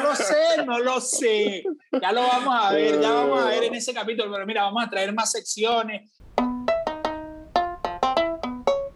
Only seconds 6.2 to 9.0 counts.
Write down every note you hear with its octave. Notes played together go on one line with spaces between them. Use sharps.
B3
E5
D#4
D#4
F4
F3
C4
E4
B3
C#5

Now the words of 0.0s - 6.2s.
lo sé, no lo sé. Ya lo vamos a ver, ya vamos a ver en ese capítulo. Pero mira, vamos a traer más secciones.